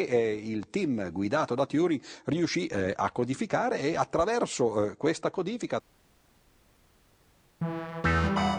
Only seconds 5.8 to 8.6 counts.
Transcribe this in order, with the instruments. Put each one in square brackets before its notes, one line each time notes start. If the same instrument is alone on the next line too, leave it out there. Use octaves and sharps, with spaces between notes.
[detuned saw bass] E3
[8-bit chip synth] E2 E3 [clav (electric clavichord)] A3 D#4 E5
[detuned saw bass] G3
[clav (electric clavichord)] E2 G2 A#2 [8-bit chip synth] F#5 B5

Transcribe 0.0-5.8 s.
eh, il team guidato da Turing riuscì eh, a codificare e attraverso eh, questa codifica,